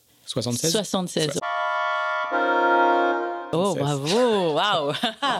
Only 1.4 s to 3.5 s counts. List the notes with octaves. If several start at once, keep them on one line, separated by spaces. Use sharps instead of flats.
D#5 F5 A5 B5 C#6 D6
C#4 D#4 F4 A#4 C5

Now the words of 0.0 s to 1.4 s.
76 76.